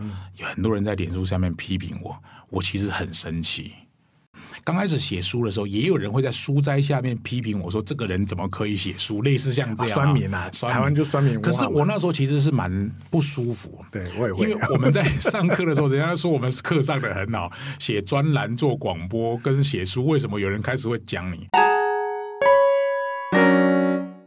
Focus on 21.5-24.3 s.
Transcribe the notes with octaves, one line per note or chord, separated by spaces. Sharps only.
G#4 F#5 A5 A#5
C#5 B5
F#3 C#4 D4 A#4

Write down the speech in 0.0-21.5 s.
有很多人在脸书下面批评我，我其实很生气。刚开始写书的时候，也有人会在书斋下面批评我说：“这个人怎么可以写书？”类似像这样、啊，酸民啊，台湾就酸民。可是我那时候其实是蛮不舒服，对我也会，因为我们在上课的时候，人家说我们课上的很好，写专栏、做广播跟写书，为什么有人开始会讲你？